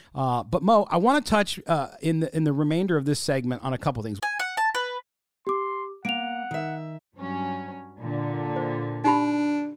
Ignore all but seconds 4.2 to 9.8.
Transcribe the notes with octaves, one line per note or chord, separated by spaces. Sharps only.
G#5
F#5
A5
B4
G4 C6 D6
A#3 F#5 D7 F7
D#3 E5
G2 F#3 C#4
A#2 D3
C5
D4 D#4 G4 B5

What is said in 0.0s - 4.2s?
Uh, but Mo, I want to touch uh, in the in the remainder of this segment on a couple things.